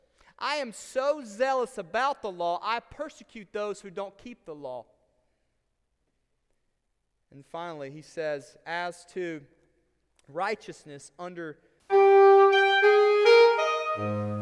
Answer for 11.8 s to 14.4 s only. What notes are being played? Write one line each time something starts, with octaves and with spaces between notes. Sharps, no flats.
G4
G5
G#4
A#4
D#5
G#2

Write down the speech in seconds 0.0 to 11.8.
I am so zealous about the law, I persecute those who don't keep the law. And finally, he says, As to righteousness under